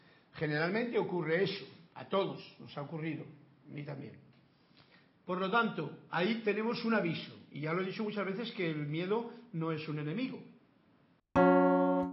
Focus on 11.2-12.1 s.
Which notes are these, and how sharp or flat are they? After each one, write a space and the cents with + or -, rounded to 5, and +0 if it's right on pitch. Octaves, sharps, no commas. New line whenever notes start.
F#3 -40 C#4 +0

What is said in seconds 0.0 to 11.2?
Generalmente ocurre eso, a todos nos ha ocurrido, a mí también. Por lo tanto, ahí tenemos un aviso. Y ya lo he dicho muchas veces que el miedo no es un enemigo.